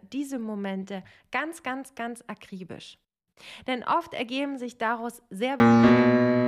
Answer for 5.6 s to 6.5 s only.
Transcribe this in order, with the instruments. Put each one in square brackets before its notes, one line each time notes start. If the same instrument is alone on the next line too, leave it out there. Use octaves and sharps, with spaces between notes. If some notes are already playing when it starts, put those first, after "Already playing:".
Already playing: [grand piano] A#2
B2